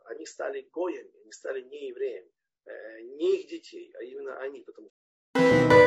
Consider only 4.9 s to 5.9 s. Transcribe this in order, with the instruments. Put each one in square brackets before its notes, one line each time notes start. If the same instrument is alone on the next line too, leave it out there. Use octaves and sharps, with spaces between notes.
[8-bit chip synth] E3 C4 [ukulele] B4
[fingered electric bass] B2 D#3
[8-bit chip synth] C2 G#2 D5 [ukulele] B4